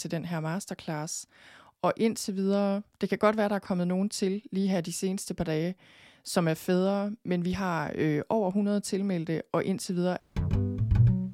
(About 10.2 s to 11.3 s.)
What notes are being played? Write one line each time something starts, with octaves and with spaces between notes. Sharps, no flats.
F2 D3
G2 B3
A2
G2 A#2
F#3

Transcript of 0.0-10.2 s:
til den her masterclass. Og indtil videre, det kan godt være, der er kommet nogen til lige her de seneste par dage, som er fædre, men vi har øh, over 100 tilmeldte, og indtil videre